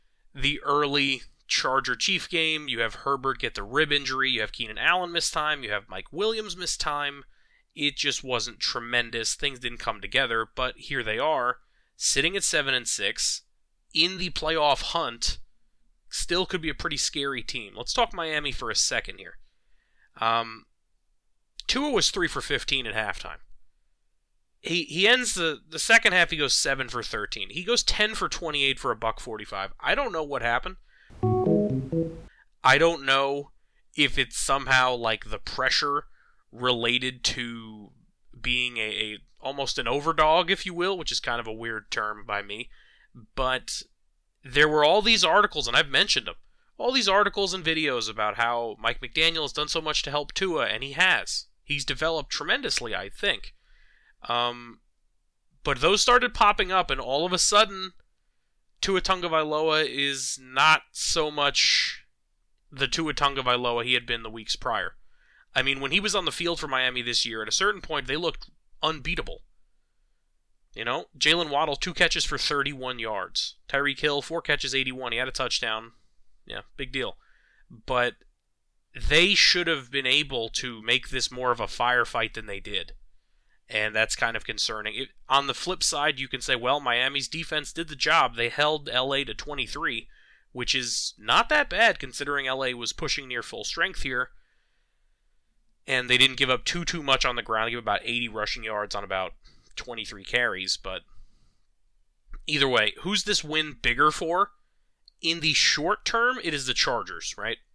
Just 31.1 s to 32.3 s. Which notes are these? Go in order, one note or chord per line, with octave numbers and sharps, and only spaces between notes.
A2 F#4
E3 G#3
C3
E3